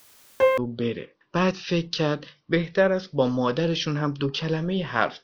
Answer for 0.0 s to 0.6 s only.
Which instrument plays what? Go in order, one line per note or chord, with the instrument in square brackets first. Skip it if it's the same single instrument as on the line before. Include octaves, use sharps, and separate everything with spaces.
[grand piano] C5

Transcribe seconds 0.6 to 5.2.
و بره. بعد فکر کرد بهتر است با مادرشون هم دو کلمه حرف